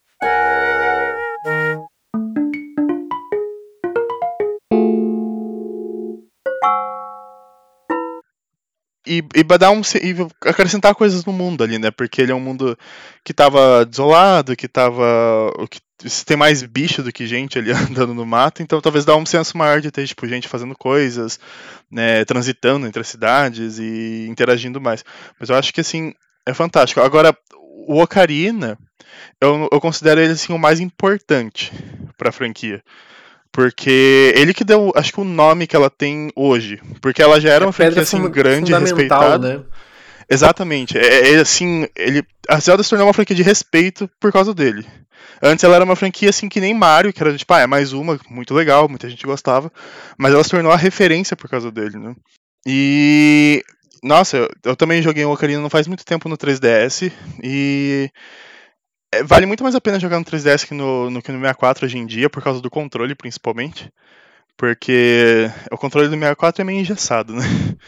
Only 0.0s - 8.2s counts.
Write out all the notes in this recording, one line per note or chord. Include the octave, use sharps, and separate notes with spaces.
C#2 A#4 F#5 G#5
D#3 A#4
A3
D4
C#7
D4
F4
B5
G#4
F4
A#4
B5
F5
G#4
A3 F4 F#4 G#4
C5
F#5 G#5 C#6 E6
E4 B4 B5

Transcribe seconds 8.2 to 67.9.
e, e dar um e acrescentar coisas no mundo ali, né? Porque ele é um mundo que tava desolado, que tava que tem mais bicho do que gente ali andando no mato, então talvez dá um senso maior de ter tipo gente fazendo coisas, né, transitando entre as cidades e interagindo mais. Mas eu acho que assim é fantástico. Agora o Ocarina, eu, eu considero ele assim, o mais importante para a franquia. Porque ele que deu, acho que o nome que ela tem hoje. Porque ela já era é uma franquia assim, grande e respeitada. Né? Exatamente. É, é, assim, ele, a Zelda se tornou uma franquia de respeito por causa dele. Antes ela era uma franquia assim que nem Mario, que era tipo, ah, é mais uma, muito legal, muita gente gostava. Mas ela se tornou a referência por causa dele, né? E nossa, eu, eu, também joguei o Ocarina não faz muito tempo no 3DS e é, vale muito mais a pena jogar no 3DS que no, no, que no 64 hoje em dia, por causa do controle principalmente. Porque o controle do 64 é meio engessado, né?